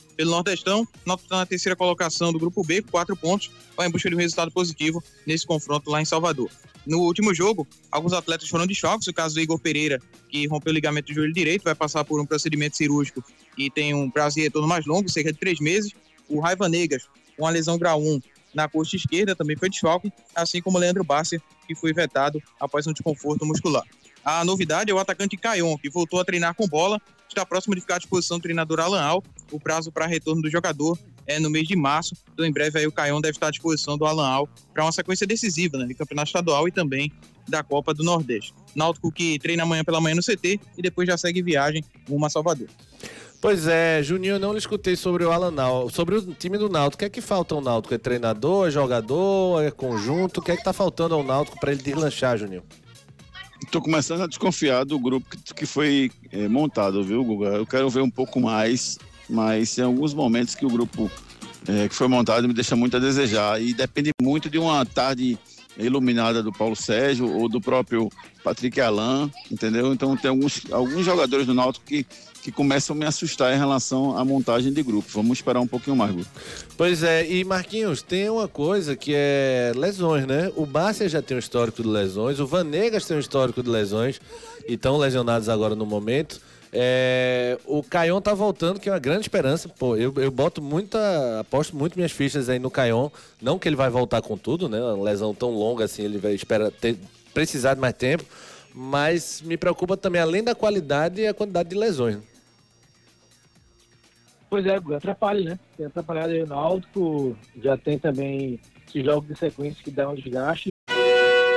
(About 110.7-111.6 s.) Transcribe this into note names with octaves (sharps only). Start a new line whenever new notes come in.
F#4 B4